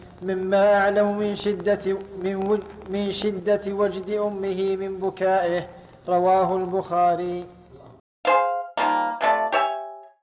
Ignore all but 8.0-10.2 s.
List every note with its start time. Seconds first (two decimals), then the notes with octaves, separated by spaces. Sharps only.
8.25 G#4 C5 F5
8.77 D#3 F3 G3 A#3
9.21 C3 F3 A3 D5
9.52 G4 C#5 E5 G#5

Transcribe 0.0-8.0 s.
مما أعلم من شدة من, من شدة وجد أمه من بكائه رواه البخاري.